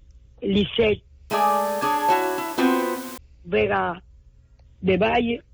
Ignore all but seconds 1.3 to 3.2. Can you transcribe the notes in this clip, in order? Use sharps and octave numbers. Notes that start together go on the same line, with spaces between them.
G#3 A3 G#4 D5
D4 G#4 C#5
E4 F#4 C#5
E4
B3 C4 F4 F#4 C5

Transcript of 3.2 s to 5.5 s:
Vega de Valle.